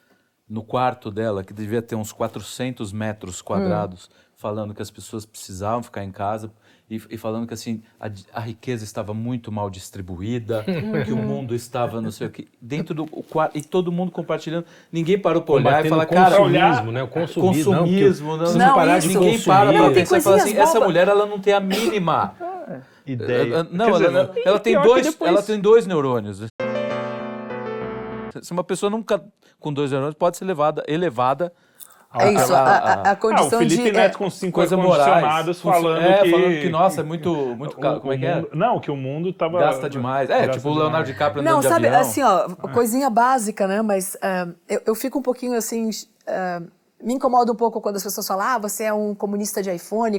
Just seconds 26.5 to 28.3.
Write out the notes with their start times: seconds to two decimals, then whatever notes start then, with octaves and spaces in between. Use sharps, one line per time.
26.60 B2 A3 C5
26.75 D5
26.89 B2 A3 D5
27.20 B2 A3
27.50 B2 A3 B4
27.66 A4
27.81 C2 B2 A3
28.11 B2 A3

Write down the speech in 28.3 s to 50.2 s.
Se uma pessoa nunca com dois neurônios pode ser levada, elevada É isso, a, a- a Ah, o condição Felipe de. Neto é, com cinco coisa ar-condicionados morais. falando é, que... falando que, nossa, é muito, muito caro. Como é que é? mundo- Não, que o mundo tava... Gasta demais. É, Gasta tipo o Leonardo demais. DiCaprio andando Não, de sabe, avião. assim, ó, coisinha básica, né? Mas ah, eu, eu fico um pouquinho assim. ah, me incomoda um pouco quando as pessoas falam, ah, você é um comunista de iPhone,